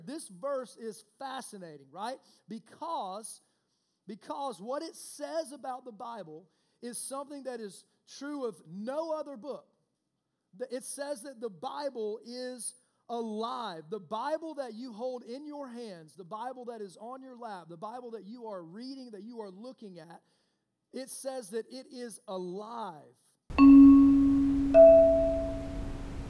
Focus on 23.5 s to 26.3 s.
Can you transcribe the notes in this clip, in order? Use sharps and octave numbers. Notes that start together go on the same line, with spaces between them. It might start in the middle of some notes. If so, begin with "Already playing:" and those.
C#4
E5